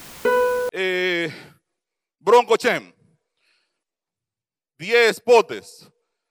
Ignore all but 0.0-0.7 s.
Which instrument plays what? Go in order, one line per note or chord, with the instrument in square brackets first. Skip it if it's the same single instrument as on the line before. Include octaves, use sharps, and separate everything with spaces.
[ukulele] B4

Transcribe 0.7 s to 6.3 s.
eh, Broncochem. 10 potes.